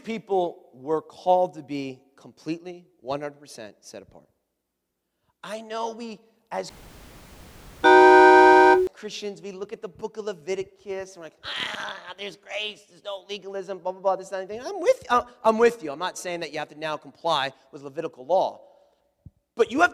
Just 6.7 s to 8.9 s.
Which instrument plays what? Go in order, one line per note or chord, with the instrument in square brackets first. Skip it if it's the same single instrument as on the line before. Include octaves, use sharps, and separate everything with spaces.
[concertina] D#4 B4 G5 [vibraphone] F#4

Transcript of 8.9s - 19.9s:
Christians, we look at the book of Leviticus and we're like, ah, there's grace, there's no legalism, blah, blah, blah, this, that. I'm with, uh, I'm with you. I'm not saying that you have to now comply with Levitical law. But you have